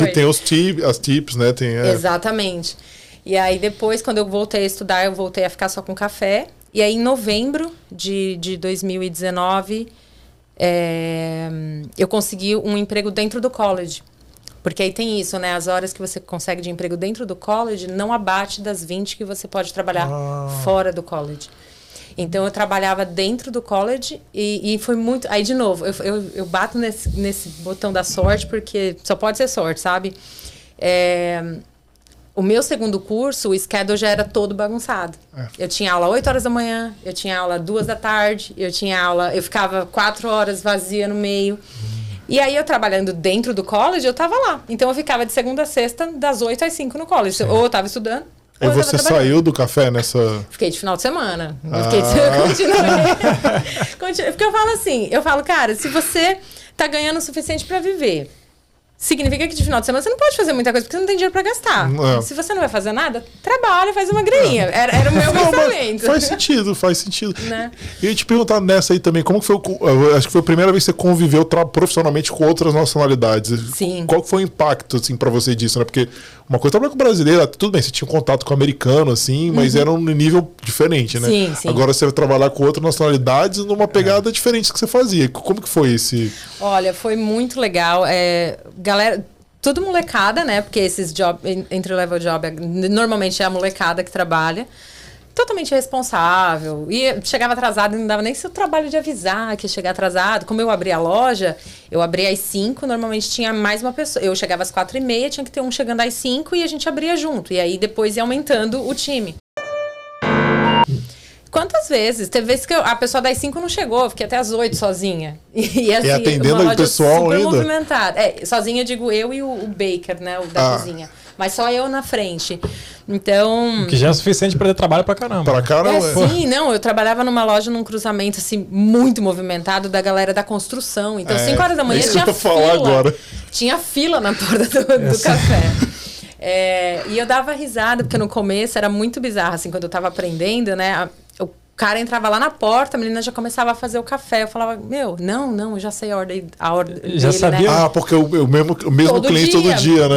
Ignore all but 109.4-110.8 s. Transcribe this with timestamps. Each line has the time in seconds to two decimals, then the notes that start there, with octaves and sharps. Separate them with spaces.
109.57 D5
110.22 G1 F3 A3
110.64 A#5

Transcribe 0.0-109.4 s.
Que tem os tips, as tips, né? Tem, é. Exatamente. E aí depois, quando eu voltei a estudar, eu voltei a ficar só com café. E aí em novembro de, de 2019, é, eu consegui um emprego dentro do college. Porque aí tem isso, né? As horas que você consegue de emprego dentro do college não abate das 20 que você pode trabalhar ah. fora do college. Então eu trabalhava dentro do college e, e foi muito. Aí, de novo, eu, eu, eu, bato nesse, nesse botão da sorte, porque só pode ser sorte, sabe? É, o meu segundo curso, o schedule já era todo bagunçado. É. Eu tinha aula 8 horas da manhã, eu tinha aula 2 da tarde, eu tinha aula. Eu ficava 4 horas vazia no meio. Hum. E aí, eu trabalhando dentro do college, eu tava lá. Então, eu ficava de segunda a sexta, das 8 às 5 no college. Sim. Ou eu tava estudando. E você saiu do café nessa. Fiquei de final de semana. Ah. Fiquei de... Continuei. Porque eu falo assim: eu falo, cara, se você tá ganhando o suficiente para viver significa que de final de semana você não pode fazer muita coisa porque você não tem dinheiro para gastar. É. Se você não vai fazer nada, trabalha, faz uma graninha. É. Era, era o meu não, pensamento. Faz sentido, faz sentido. Né? E eu ia te perguntar nessa aí também, como foi, acho que foi a primeira vez que você conviveu profissionalmente com outras nacionalidades. Sim. Qual foi o impacto, assim, para você disso, né? Porque uma coisa trabalhar com brasileira, tudo bem, você tinha um contato com o americano, assim, mas uhum. era um nível diferente, né? Sim, sim. Agora você vai trabalhar com outras nacionalidades numa pegada é. diferente que você fazia. Como que foi esse... Olha, foi muito legal. É, galera, tudo molecada, né? Porque esses job, entry-level job, normalmente é a molecada que trabalha. Totalmente responsável. E chegava atrasado, não dava nem seu trabalho de avisar que ia chegar atrasado. Como eu abri a loja, eu abri às 5, normalmente tinha mais uma pessoa. Eu chegava às quatro e meia, tinha que ter um chegando às 5 e a gente abria junto. E aí depois ia aumentando o time.